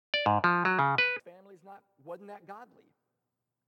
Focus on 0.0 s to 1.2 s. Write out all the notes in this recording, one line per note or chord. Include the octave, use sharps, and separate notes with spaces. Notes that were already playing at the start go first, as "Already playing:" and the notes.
D5
G#2
F3
F#3
C#3
B4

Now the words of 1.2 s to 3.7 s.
family's not wasn't that godly.